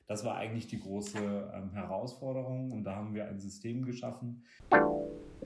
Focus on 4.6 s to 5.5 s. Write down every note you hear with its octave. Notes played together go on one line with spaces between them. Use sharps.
E3 G3 A3 D4 F4 F#4